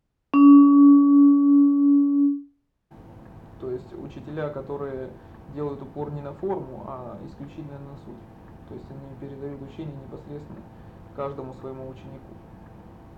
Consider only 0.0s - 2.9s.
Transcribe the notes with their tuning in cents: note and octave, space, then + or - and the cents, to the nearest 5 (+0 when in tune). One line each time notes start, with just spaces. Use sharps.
C#4 +40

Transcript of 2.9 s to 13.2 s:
То есть учителя, которые делают упор не на форму, а исключительно на суть. То есть они передают учение непосредственно каждому своему ученику.